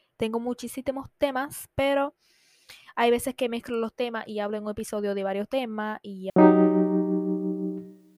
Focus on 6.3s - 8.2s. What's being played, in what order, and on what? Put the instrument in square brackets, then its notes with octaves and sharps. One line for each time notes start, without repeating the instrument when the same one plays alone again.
[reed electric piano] F#3 D#4 G4